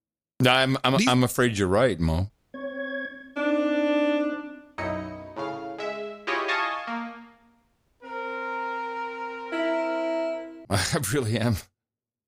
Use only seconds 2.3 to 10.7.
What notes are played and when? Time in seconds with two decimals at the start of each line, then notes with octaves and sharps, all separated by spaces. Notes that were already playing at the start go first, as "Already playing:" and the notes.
2.54 C4 C#5 G#6
3.37 C4 D4 D#4
4.78 B1 F#2 D#4 E4 D#5 C#7
5.36 A2 C#3 F5
5.78 G#3 E5
6.27 E4 F4 G4 G#4 C#5 D#5
6.48 D#5 F5 G#5 A5 C#6 D#6
6.87 A#3
8.03 C4 A#4
9.52 E4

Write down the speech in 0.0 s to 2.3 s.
No, I'm I'm These- I'm afraid you're right, Mo.